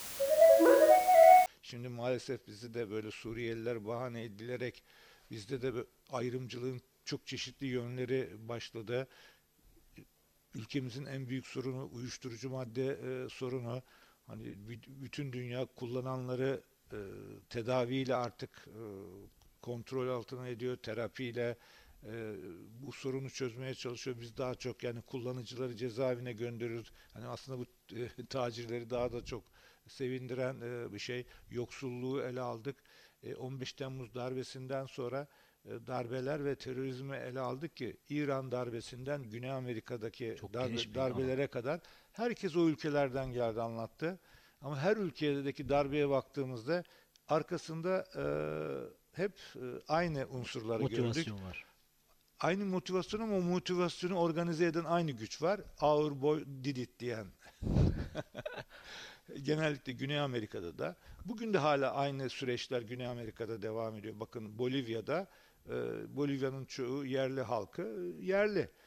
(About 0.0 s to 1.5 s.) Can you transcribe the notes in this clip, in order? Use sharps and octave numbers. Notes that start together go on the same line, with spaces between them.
C#5
D#5
E5
C#5
E4
B4
C#5
D#5
F#5
F#5
E5
F#5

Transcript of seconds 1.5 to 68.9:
Şimdi maalesef bizi de böyle Suriyeliler bahane edilerek bizde de ayrımcılığın çok çeşitli yönleri başladı. Ülkemizin en büyük sorunu uyuşturucu madde e, sorunu. Hani bütün dünya kullananları e, tedaviyle artık e, kontrol altına ediyor, terapiyle, e, bu sorunu çözmeye çalışıyor. Biz daha çok yani kullanıcıları cezaevine gönderiyoruz. Hani aslında bu e, tacirleri daha da çok sevindiren e, bir şey. Yoksulluğu ele aldık. E, 15 Temmuz darbesinden sonra e, darbeler ve terörizmi ele aldık ki İran darbesinden Güney Amerika'daki darbe, darbelere ama. kadar herkes o ülkelerden geldi anlattı. Ama her ülkedeki darbeye baktığımızda arkasında e, hep e, aynı unsurları Motivasyon gördük. var aynı motivasyon ama o motivasyonu organize eden aynı güç var. Ağır boy did it diyen. genellikle Güney Amerika'da da bugün de hala aynı süreçler Güney Amerika'da devam ediyor. Bakın Bolivya'da e, Bolivya'nın çoğu yerli halkı e, yerli